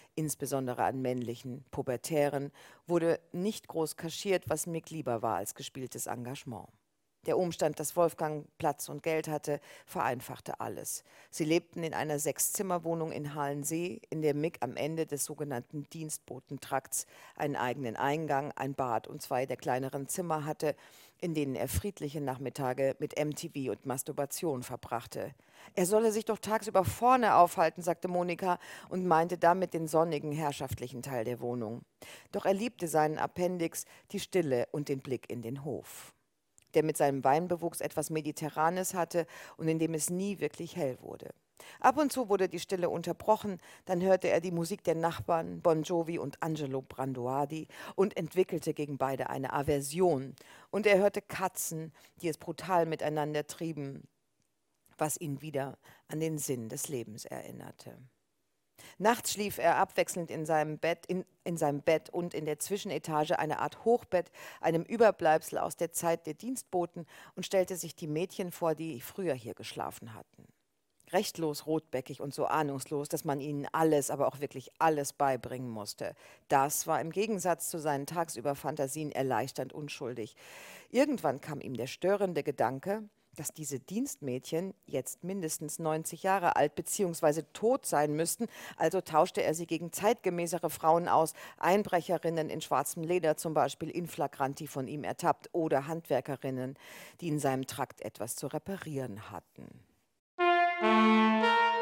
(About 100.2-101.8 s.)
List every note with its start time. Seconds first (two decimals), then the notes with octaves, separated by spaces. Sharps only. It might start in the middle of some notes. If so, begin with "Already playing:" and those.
100.40 F4
100.83 A3
101.42 A#4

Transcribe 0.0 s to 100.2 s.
insbesondere an männlichen Pubertären, wurde nicht groß kaschiert, was Mick lieber war als gespieltes Engagement. Der Umstand, dass Wolfgang Platz und Geld hatte, vereinfachte alles. Sie lebten in einer Sechszimmerwohnung in Halensee, in der Mick am Ende des sogenannten Dienstbotentrakts einen eigenen Eingang, ein Bad und zwei der kleineren Zimmer hatte, in denen er friedliche Nachmittage mit MTV und Masturbation verbrachte. Er solle sich doch tagsüber vorne aufhalten, sagte Monika und meinte damit den sonnigen, herrschaftlichen Teil der Wohnung. Doch er liebte seinen Appendix, die Stille und den Blick in den Hof der mit seinem Weinbewuchs etwas Mediterranes hatte und in dem es nie wirklich hell wurde. Ab und zu wurde die Stille unterbrochen, dann hörte er die Musik der Nachbarn, Bon Jovi und Angelo Branduardi, und entwickelte gegen beide eine Aversion. Und er hörte Katzen, die es brutal miteinander trieben, was ihn wieder an den Sinn des Lebens erinnerte. Nachts schlief er abwechselnd in seinem Bett, in, in seinem Bett und in der Zwischenetage eine Art Hochbett, einem Überbleibsel aus der Zeit der Dienstboten, und stellte sich die Mädchen vor, die früher hier geschlafen hatten. Rechtlos rotbäckig und so ahnungslos, dass man ihnen alles, aber auch wirklich alles beibringen musste. Das war im Gegensatz zu seinen tagsüber Fantasien erleichternd unschuldig. Irgendwann kam ihm der störende Gedanke, dass diese Dienstmädchen jetzt mindestens 90 Jahre alt bzw. tot sein müssten, also tauschte er sie gegen zeitgemäßere Frauen aus, Einbrecherinnen in schwarzem Leder zum Beispiel in flagranti von ihm ertappt oder Handwerkerinnen, die in seinem Trakt etwas zu reparieren hatten.